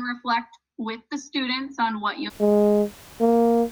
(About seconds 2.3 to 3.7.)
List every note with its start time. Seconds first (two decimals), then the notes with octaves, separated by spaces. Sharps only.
2.40 G#3
3.21 A#3